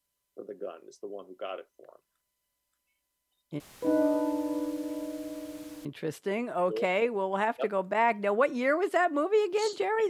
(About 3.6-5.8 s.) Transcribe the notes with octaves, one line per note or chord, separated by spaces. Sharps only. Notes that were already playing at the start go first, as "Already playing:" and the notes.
D4 D#4 B4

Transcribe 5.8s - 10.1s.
Interesting. Okay. Well, we'll have to go back. Now, what year was that movie again, Jerry?